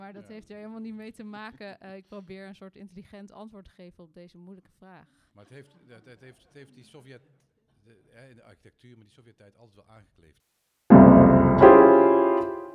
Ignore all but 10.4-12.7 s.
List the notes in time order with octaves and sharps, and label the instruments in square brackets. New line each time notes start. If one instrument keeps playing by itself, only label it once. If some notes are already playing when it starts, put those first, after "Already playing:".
[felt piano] F#1 C2 F2 F3
C#4 E4 F4 G4 G#4 C5